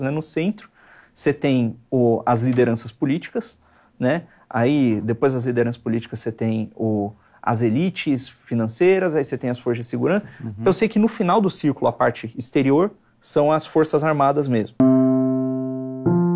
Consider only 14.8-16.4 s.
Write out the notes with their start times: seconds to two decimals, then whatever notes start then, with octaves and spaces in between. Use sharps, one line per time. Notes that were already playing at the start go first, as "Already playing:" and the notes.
Already playing: C3
16.06 F3